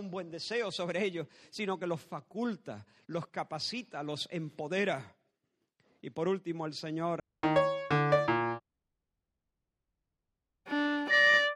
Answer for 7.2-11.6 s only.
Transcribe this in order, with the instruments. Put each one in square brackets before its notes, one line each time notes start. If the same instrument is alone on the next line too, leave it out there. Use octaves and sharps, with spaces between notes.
[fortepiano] D#3
C#5
D3
D5
A#2
[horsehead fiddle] D4
[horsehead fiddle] D5 [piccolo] A#6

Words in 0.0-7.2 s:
un buen deseo sobre ellos, sino que los faculta, los capacita, los empodera. Y por último, el Señor